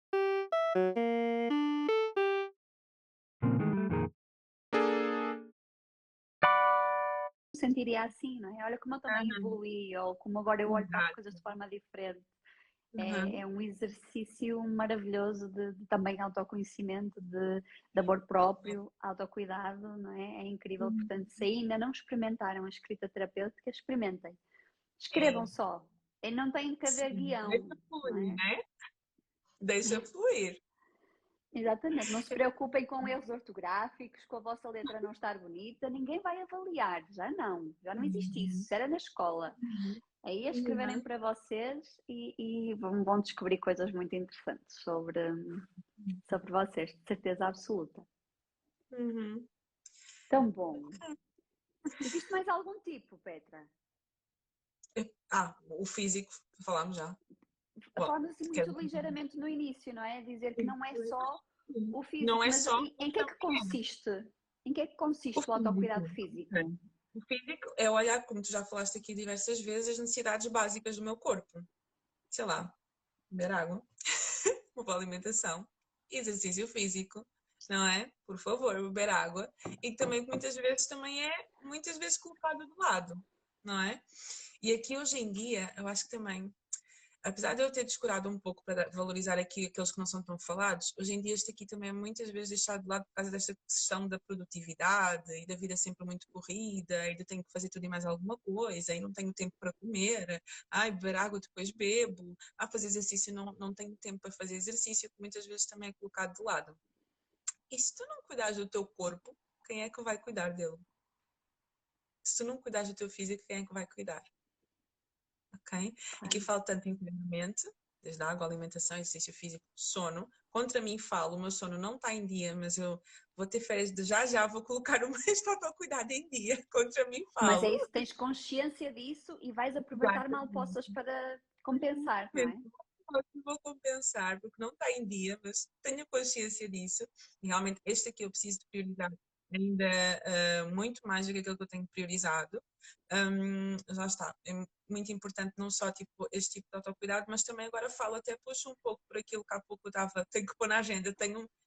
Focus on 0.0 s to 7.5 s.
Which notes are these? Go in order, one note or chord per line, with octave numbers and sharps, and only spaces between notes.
G4
E5
F#3
A#3
D4
A4
G4
A#2 C#3 F3 A#3 C4
D#3 E3 G#3 A3
G3 A3
F2 A#2 D#3 A#3 G#4 A#5
A#3 D4 G#4 A4
D5 F#5 B5 D6